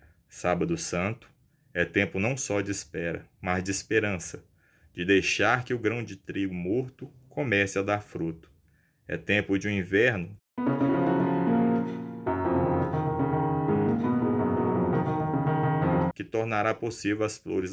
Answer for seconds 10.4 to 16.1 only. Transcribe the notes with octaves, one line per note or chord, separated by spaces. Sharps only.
B3
C#3 C#4
C#3 C#4
F#4
F3 F4
F#3 F#4
F3 F4
A#2 A#3
F#2 F#3
F2 F3
C#3
D#3
C#3
D#3
D#3
C#3
D#3
G#2 G#3
A#2 A#3
B2 B3
G#2 G#3
F#2 F#3
F#2 F#3
F#3
F2 F3
D#3
D#3
D#3
C#3
D#3
D#3
F2 F3
F#3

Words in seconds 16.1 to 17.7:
que tornará possível as flores